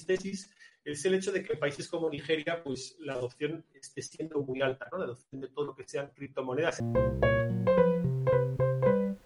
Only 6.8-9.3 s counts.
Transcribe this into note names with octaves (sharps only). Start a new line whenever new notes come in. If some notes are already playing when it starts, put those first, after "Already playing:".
Already playing: A#2
C2 C5
A#2 C#5
F#3
C5
F3 B4
C3
C5
C3 B4
C3 C5
C5
G3 B4